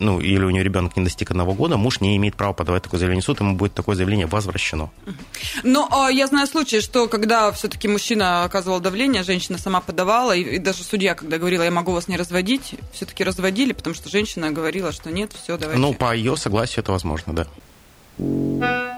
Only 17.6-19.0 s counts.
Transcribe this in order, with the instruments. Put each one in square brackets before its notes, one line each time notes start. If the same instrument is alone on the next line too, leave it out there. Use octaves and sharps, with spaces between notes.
[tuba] F#1
[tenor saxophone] B3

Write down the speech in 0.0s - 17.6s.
ну, или у нее ребенок не достиг одного года, муж не имеет права подавать такое заявление в суд, ему будет такое заявление возвращено. Но а, я знаю случаи, что когда все-таки мужчина оказывал давление, женщина сама подавала, и, и даже судья, когда говорила, я могу вас не разводить, все-таки разводили, потому что женщина говорила, что нет, все, давайте. Ну, по ее согласию это возможно, да.